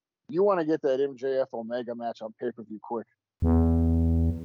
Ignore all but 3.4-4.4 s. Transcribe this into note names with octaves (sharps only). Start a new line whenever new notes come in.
E2